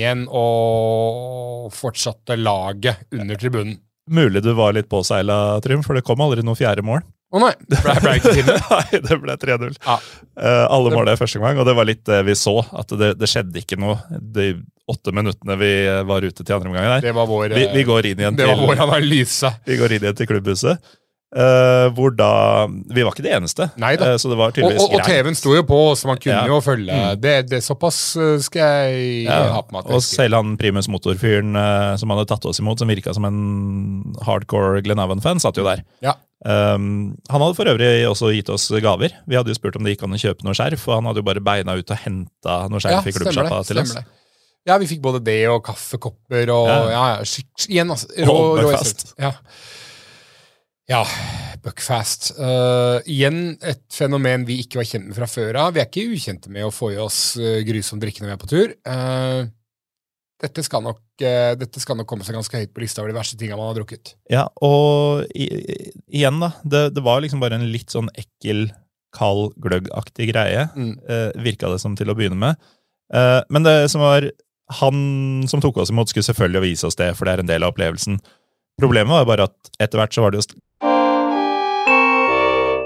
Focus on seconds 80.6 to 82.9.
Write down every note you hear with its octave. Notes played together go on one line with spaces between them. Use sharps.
A#3 D4 C5 G5
G4 G#5
C4 A#4 C#6 E7
C2 D5